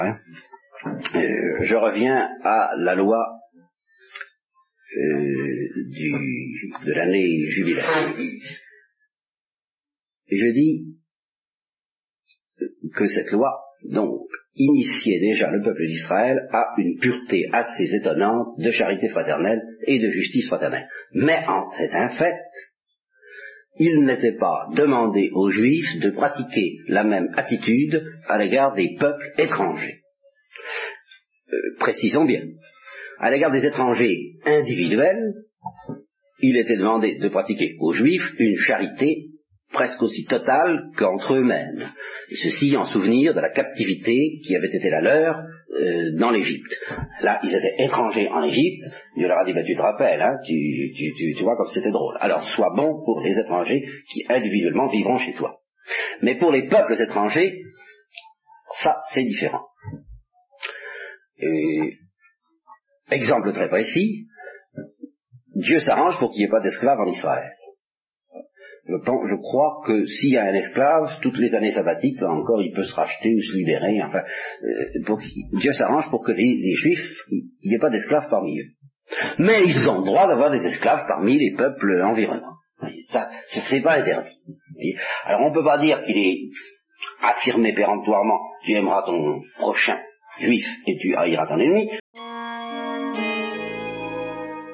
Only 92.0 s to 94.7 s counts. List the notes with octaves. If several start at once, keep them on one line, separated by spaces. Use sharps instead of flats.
A#3 C#6
C#4 D#5
A3 D#4 G#4 D#5
A1 B4 G#5
D#4